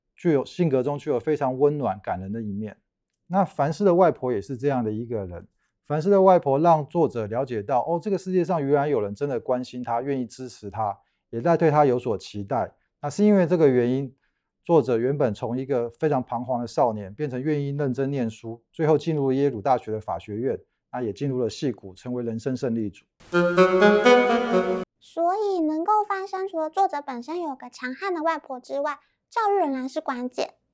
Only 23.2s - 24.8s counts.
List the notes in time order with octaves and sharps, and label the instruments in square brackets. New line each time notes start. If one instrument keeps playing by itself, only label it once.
[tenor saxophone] F3
F#3
G#3
B3
A#3
F#3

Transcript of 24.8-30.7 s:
所以能够翻身，除了作者本身有个强悍的外婆之外，教育仍然是关键。